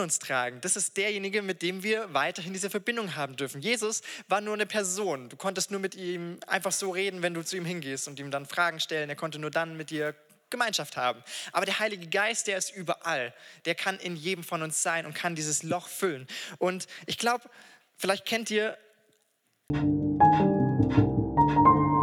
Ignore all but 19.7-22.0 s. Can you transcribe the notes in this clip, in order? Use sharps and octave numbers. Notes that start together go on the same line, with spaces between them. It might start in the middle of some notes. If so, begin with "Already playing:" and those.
Already playing: C2 D3
G2
G2
D#3 G#5
G3
C3
C2
C2
C2
D3 A#5
G2 A#5
C6
D3